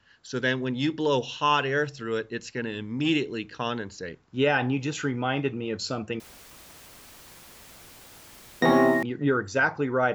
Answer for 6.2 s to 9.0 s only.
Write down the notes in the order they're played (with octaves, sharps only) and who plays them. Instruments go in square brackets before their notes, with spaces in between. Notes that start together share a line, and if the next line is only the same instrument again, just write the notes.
[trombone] C3 [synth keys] E3 C#4 [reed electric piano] B3 [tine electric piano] A#6